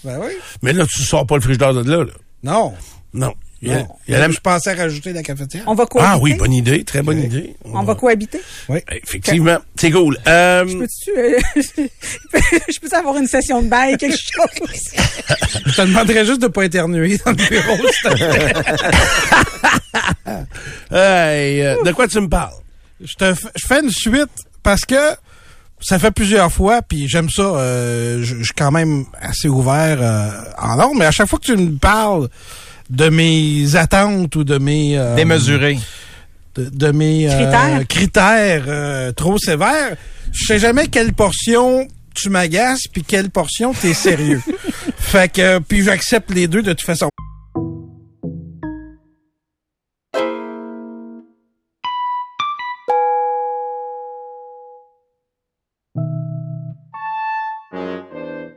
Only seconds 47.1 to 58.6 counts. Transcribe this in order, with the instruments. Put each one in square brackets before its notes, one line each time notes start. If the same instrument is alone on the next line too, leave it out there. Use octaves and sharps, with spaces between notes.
[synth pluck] G#1 C6
F2 A2 D#3 B3 E4
F2 C#3 E3
A1 D#4 G#6
[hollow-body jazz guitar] A#3 E4 G#4 C5 E5
[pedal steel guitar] B5
D6
B5
[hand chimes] B4 G#5
[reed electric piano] B2 D#3 E5
[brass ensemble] A5 [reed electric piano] C#6
[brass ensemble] F#2 F3 G#3
E2 D4 C5